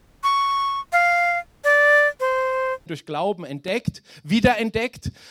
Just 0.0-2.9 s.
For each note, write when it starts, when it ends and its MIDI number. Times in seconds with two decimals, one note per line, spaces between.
0.24 0.80 85
0.92 1.38 77
1.64 2.08 74
2.20 2.73 72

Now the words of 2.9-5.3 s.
durch Glauben entdeckt, wiederentdeckt.